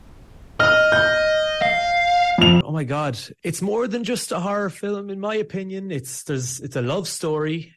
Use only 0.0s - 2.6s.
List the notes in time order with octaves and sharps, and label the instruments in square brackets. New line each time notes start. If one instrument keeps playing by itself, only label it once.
[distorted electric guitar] D#5 [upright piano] F6
[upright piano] G6
[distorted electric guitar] F5
[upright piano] F2 F7